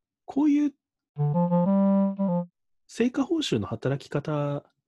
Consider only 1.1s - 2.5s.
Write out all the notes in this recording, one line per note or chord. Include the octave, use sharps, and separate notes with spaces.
D3
F3
F3
G3
G3
F3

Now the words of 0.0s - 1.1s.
こういう